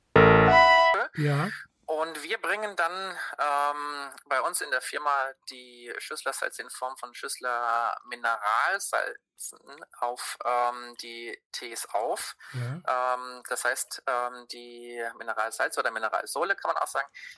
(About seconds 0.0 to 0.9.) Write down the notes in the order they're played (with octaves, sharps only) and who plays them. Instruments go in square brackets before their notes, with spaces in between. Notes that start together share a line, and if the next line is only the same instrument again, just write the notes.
[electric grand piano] A1 A4 A#4
[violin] E5 B5 [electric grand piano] F#5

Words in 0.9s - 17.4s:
Äh, ja. Und wir bringen dann ähm, bei uns in der Firma die Schüsslersalze in Form von Schüssler Mineralsalzen auf ähm, die Tees auf. Ja. Ähm, das heißt, ähm, die Mineralsalze oder Mineralsohle kann man auch sagen,